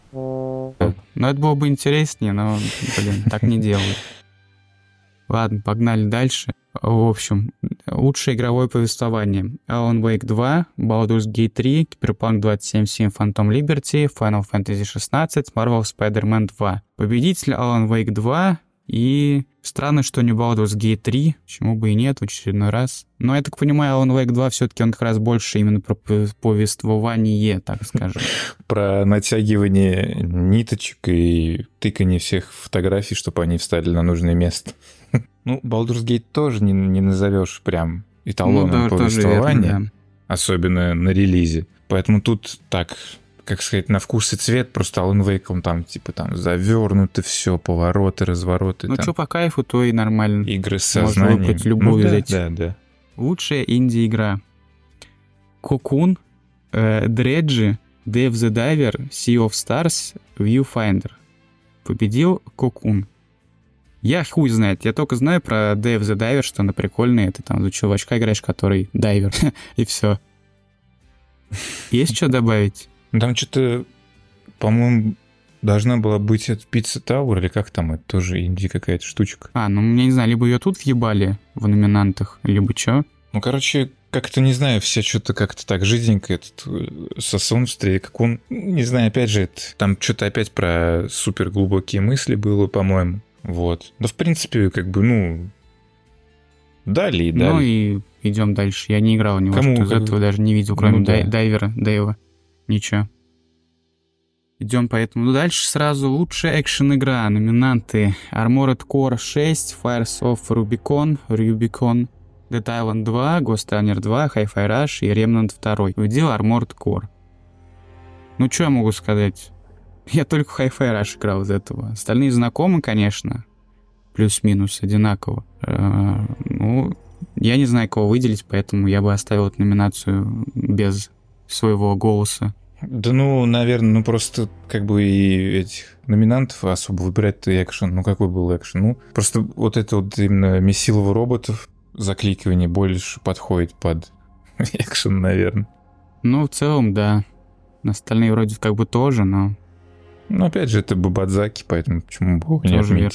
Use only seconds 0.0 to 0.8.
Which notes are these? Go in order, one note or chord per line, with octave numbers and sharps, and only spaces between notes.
C3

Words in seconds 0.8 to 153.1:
да. Но это было бы интереснее, но, блин, так не делают. Ладно, погнали дальше. В общем, лучшее игровое повествование. Alan Wake 2, Baldur's Gate 3, Cyberpunk 2077 Phantom Liberty, Final Fantasy 16, Marvel Spider-Man 2. Победитель Alan Wake 2, И странно, что не Baldur's Gate 3, почему бы и нет в очередной раз. Но я так понимаю, Alan Wake 2 все-таки он как раз больше именно про повествование, так скажем. Про натягивание ниточек и тыкание всех фотографий, чтобы они встали на нужное место. Ну, Baldur's Gate тоже не, не назовешь прям эталоном ну, да, повествования, верно, да. особенно на релизе. Поэтому тут так как сказать, на вкус и цвет, просто Alan Wake, он там, типа, там, завернуто все, повороты, развороты. Ну, что по кайфу, то и нормально. Игры с сознанием. Можно выбрать любую ну, да, из этих. Да, да. Лучшая инди-игра. Кокун, э, Дреджи, Dave the Diver, Sea of Stars, Viewfinder. Победил Кокун. Я хуй знает, я только знаю про Dave the Diver, что она прикольная, ты там за чувачка играешь, который дайвер, и все. Есть что добавить? Ну, там что-то, по-моему, должна была быть это Pizza Tower, или как там, это тоже инди какая-то штучка. А, ну, я не знаю, либо ее тут въебали в номинантах, либо что. Ну, короче, как-то, не знаю, все что-то как-то так жизненько этот э, Сосун встретил, как он, не знаю, опять же, это, там что-то опять про супер глубокие мысли было, по-моему. Вот. Да, в принципе, как бы, ну, дали и дали. Ну и идем дальше. Я не играл ни во что из этого, даже не видел, кроме ну, да. дайвера Дэйва. Ничего. Идем поэтому дальше сразу. Лучшая экшен-игра. Номинанты Armored Core 6, Fires of Rubicon, Rubicon, Dead Island 2, Ghost Runner 2, Hi-Fi Rush и Remnant 2. Победил Armored Core. Ну, что я могу сказать? Я только в Hi-Fi Rush играл из этого. Остальные знакомы, конечно. Плюс-минус одинаково. Э, ну, я не знаю, кого выделить, поэтому я бы оставил эту номинацию без своего голоса? Да ну, наверное, ну просто как бы и этих номинантов особо выбирать экшен. Ну какой был экшен? Ну просто вот это вот именно месилово роботов, закликивание больше подходит под экшен, наверное. Ну, в целом, да. Остальные вроде как бы тоже, но... Ну, опять же, это Бабадзаки, поэтому почему бы его не отметить?